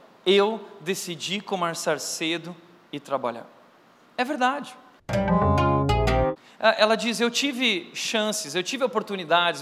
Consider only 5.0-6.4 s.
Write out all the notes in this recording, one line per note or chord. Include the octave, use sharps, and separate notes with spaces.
B1 F#2 G3
F3 G#3
F2 C#3
F4
A#1 C3 G#4
D#3 C4 G4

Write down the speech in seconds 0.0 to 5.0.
Eu decidi começar cedo e trabalhar. É verdade.